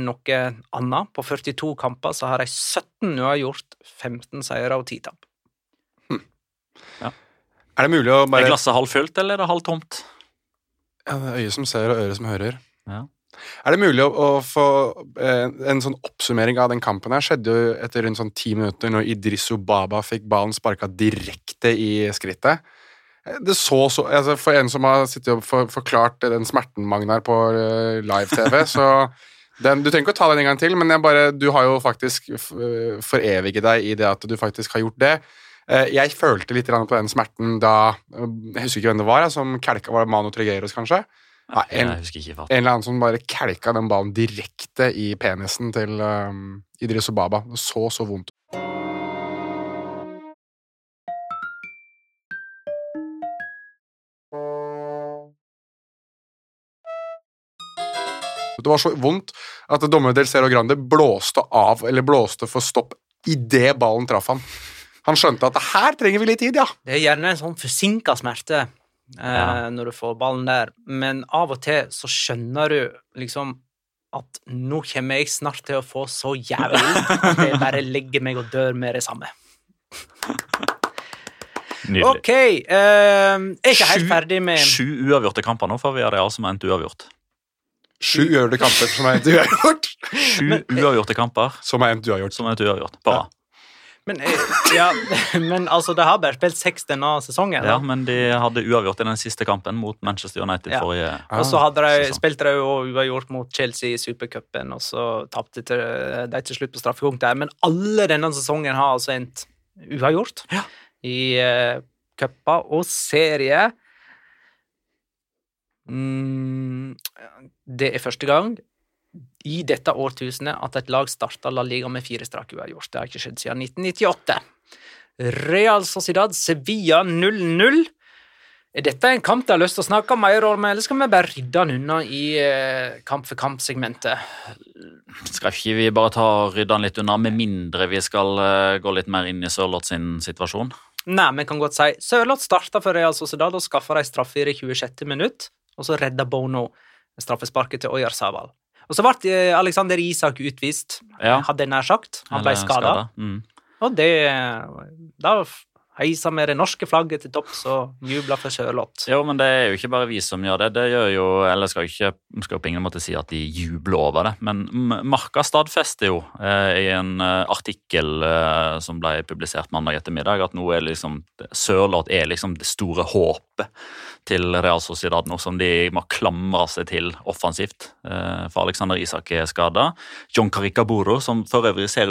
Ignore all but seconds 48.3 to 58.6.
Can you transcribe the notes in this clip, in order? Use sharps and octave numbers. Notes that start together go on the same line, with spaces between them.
G2 C#3 F#3 D#4 F5
F5
E6
F6
D7
G6
D5
D#4
F5
G#6
D3
E5
D#6
F4 G#4 C6
E4 G4 B4 C5 F5 G#5
C#4 E4 C5 F#5 C6
C#5 E5 F5 A5 C6 D6
A4 E5 F5 A5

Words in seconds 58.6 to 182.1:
ut. Det var så vondt at dommer Del Cero Grande blåste av, eller blåste for stopp idet ballen traff han. Han skjønte at her trenger vi litt tid, ja. Det er gjerne en sånn forsinka smerte eh, Ja. når du får ballen der, men av og til så skjønner du liksom at nå kommer jeg snart til å få så jævlig at jeg bare legger meg og dør med det samme. Nydelig. Ok, eh, jeg er ikke helt ferdig med Sju uavgjorte kamper nå, for vi har det altså med endt uavgjort. Sju uavgjorte kamper som er endt uavgjort. Sju uavgjorte kamper Som er endt uavgjort. som er endt uavgjort. Bra. men, eh, ja, men altså, de har bare spilt seks denne sesongen. Ja, men de hadde uavgjort i den siste kampen mot Manchester United Ja. forrige Og så hadde de, spilte de jo uavgjort mot Chelsea i supercupen, og så tapte de til slutt på straffekonk der. Men alle denne sesongen har altså endt uavgjort i uh, cuper og serie. Mm, det er første gang i dette årtusenet at et lag starta La Liga med fire strake uavgjort. Det har ikke skjedd siden 1998. Real Sociedad Sevilla 0-0. Er dette en kamp de har lyst til å snakke mer om, eller skal vi bare rydde den unna i eh, kamp for kamp-segmentet? Skal ikke vi bare ta og rydde den litt unna, med mindre vi skal eh, gå litt mer inn i Sørloth sin situasjon? Nei, vi kan godt si Sørloth starta for Real Sociedad og skaffa de straffe i det 26. minutt, og så redda Bono straffesparket til Oyarzabal. Og så ble eh, Alexander Isak utvist, Ja. hadde jeg nær sagt. Han ble skada. Mm. Og det Da heisa med det norske flagget til topps og jubla for Sørloth. Jo, men det er jo ikke bare vi som gjør det. Det gjør jo, eller skal ikke skal jo på ingen måte si at de jubler over det, men Marka stadfester jo eh, i en eh, artikkel eh, som ble publisert mandag ettermiddag, at nå er liksom Sørloth er liksom det store håpet til Real Sociedad nå, som de må klamre seg til offensivt. Eh, for Alexander Isak er skada. John Caricaburo, som for øvrig ser